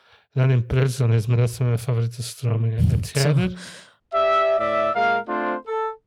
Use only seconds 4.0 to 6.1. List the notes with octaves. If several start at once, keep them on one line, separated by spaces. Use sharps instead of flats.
G4 D5 E5
A2 D5 E5
A#2 G#3 A#4 F5
A3 C4 D4 F4 C5
A4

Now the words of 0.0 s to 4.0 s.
en dan impressionisme, dat zijn mijn favoriete stromingen. Heb jij Zo. er?